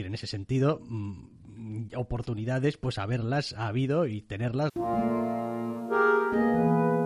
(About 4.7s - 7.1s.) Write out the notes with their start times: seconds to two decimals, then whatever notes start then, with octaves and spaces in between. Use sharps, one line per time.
4.76 A#2 F4
4.93 A3 A#3
5.90 G4 G#4 A#4
6.32 A#3 B3 G#4 D#5
6.54 E3 B4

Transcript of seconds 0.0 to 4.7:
en ese sentido, mm, oportunidades, pues haberlas ha habido y tenerlas